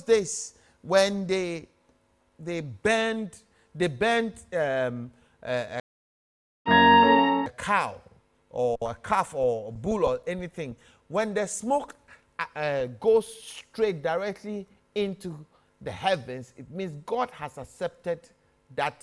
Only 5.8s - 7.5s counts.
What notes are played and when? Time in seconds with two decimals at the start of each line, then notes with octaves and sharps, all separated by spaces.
6.68 F#2 A#3 A#5 G#6
7.02 C#4 A4